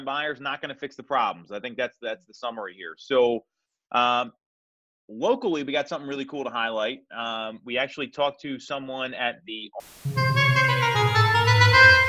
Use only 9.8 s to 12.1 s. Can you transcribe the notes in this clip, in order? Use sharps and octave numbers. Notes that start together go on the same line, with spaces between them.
C#3
C3 C5
B2
C#5
C3
C5
B4
A#4
A#2 G#4
A2
A4
A2 A#4
B4
G#2
B4
F2 C5